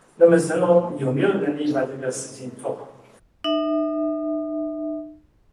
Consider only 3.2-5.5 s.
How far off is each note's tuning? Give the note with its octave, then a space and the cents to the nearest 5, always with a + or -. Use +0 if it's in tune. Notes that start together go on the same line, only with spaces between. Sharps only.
D#4 -40 E5 -15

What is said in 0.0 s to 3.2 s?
那么神龙有没有能力把这个事情做好？